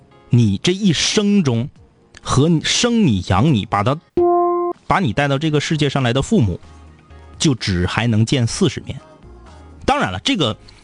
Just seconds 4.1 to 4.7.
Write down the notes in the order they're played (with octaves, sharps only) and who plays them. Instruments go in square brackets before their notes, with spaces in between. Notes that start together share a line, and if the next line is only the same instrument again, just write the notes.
[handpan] F4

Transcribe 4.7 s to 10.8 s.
把你带到这个世界上来的父母，就只还能见四十面。当然了，这个